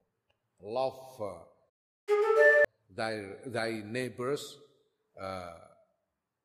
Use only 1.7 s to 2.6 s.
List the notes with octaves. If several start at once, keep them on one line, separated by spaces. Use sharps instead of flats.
G#4
A4
D5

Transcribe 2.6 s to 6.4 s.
thy thy neighbors, uh,